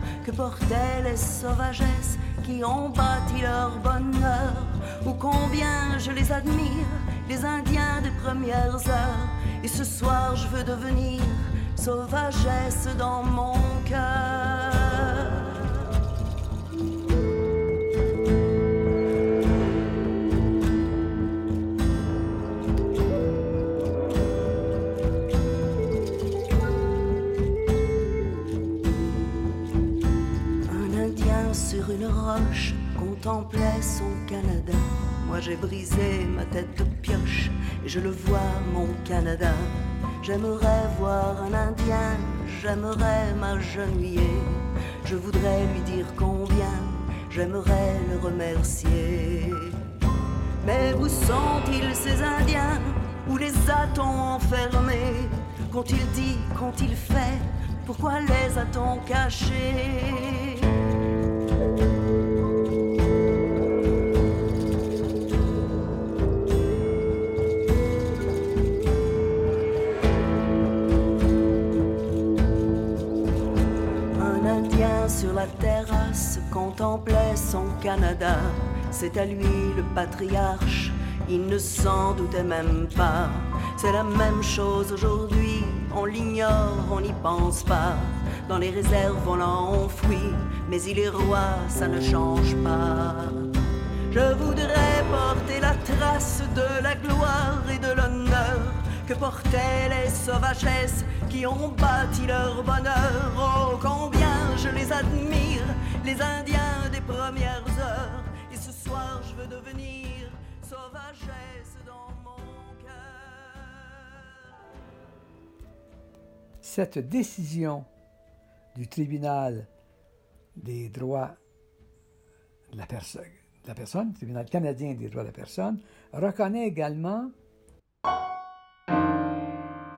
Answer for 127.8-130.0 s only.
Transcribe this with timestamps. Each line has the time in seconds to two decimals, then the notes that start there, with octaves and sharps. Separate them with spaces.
128.04 F#5 C#6
128.88 F2 D#3 D4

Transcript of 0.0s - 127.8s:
que portaient les sauvagesses qui ont bâti leur bonheur. Ou combien je les admire, les Indiens des premières heures. Et ce soir je veux devenir sauvagesse dans mon cœur. une roche contemplait son. J'ai brisé ma tête de pioche et je le vois mon Canada. J'aimerais voir un Indien, j'aimerais m'agenouiller. Je voudrais lui dire combien j'aimerais le remercier. Mais où sont-ils ces Indiens? Où les a-t-on enfermés? Qu'ont-ils dit Qu'ont-ils fait Pourquoi les a-t-on cachés? Sur la terrasse contemplait son Canada. C'est à lui le patriarche, il ne s'en doutait même pas. C'est la même chose aujourd'hui, on l'ignore, on n'y pense pas. Dans les réserves, on l'a enfoui, mais il est roi, ça ne change pas. Je voudrais porter la trace de la gloire et de l'honneur que portaient les sauvagesses qui ont bâti leur bonheur. Oh, les Indiens des premières heures. Et ce soir, je veux devenir sauvagesse dans mon cœur. Cette décision du tribunal des droits de la personne, tribunal canadien des droits de la personne, reconnaît également